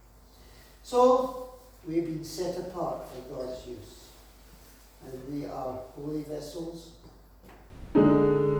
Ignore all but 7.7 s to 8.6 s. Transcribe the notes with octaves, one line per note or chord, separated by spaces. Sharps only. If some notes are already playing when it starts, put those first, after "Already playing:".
D3 G#3 D#4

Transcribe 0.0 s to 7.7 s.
So, we've been set apart for God's use. And we are holy vessels